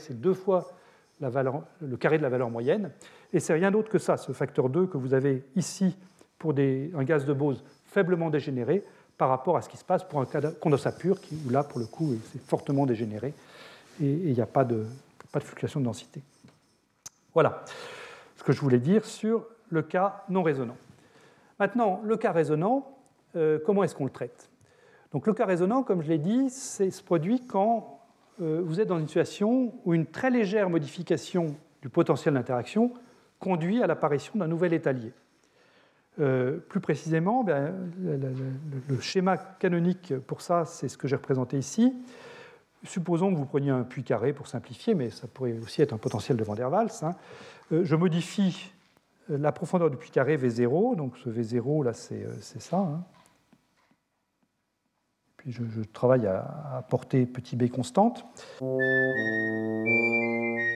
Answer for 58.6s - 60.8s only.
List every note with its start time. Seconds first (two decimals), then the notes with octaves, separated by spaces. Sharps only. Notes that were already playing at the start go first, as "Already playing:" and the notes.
Already playing: C3
58.80 A6
59.14 A2 A#6
59.86 A#2 D7
60.22 C7
60.57 A#6